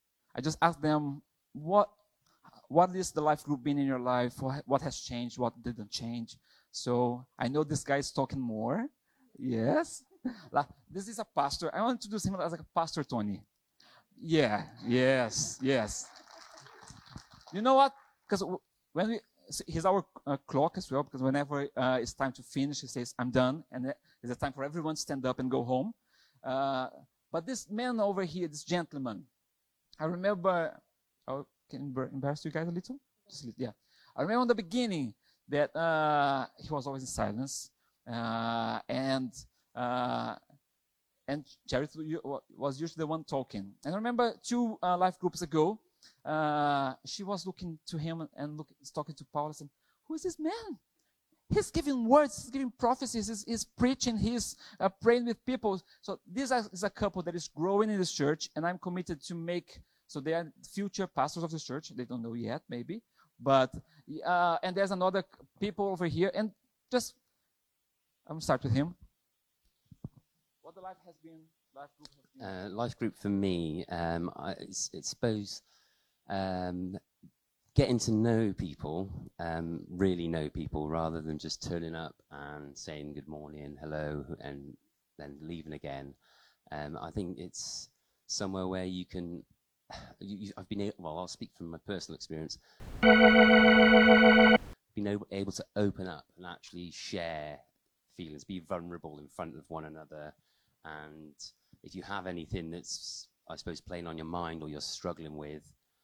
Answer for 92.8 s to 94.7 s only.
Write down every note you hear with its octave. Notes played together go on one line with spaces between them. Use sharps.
A3 B4 F#5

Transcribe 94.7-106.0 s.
Been able, able to open up and actually share feelings, be vulnerable in front of one another, and if you have anything that's, I suppose, playing on your mind or you're struggling with,